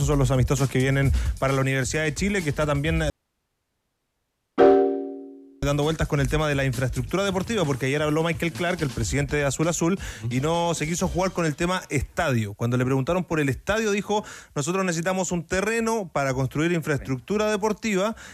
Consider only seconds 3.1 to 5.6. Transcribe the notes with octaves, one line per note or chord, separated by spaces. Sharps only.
C#4 F4 G4 A#4 D5 F#5